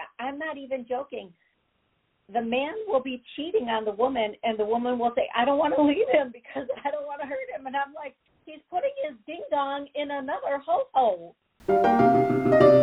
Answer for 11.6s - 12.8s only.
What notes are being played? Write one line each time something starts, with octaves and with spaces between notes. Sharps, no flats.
G3 F5
A#3 G5
C3 F5
C3
C3
C3
D#5
C3 D5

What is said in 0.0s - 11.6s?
I'm not even joking. The man will be cheating on the woman and the woman will say, I don't want to leave him because I don't want to hurt him. And I'm like, he's putting his ding dong in another ho ho.